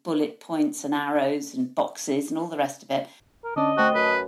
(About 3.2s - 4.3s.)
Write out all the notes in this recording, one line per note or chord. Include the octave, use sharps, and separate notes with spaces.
A#4
D3 C#4 D4 D#5
A3 C4 F#4 A5
F#2 B4